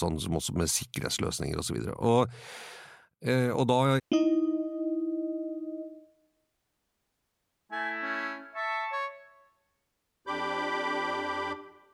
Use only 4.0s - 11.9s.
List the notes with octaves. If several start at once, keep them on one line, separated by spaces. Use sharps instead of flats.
D#4 E4 D#5
A3 E4 G#5
C#4
E5 A5 C#6
C#5
F2 D4 G4 B5 D6 G6